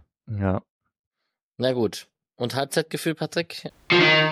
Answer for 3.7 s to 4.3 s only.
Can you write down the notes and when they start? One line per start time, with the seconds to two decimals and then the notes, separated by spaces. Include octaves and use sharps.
3.92 F3
4.01 D#3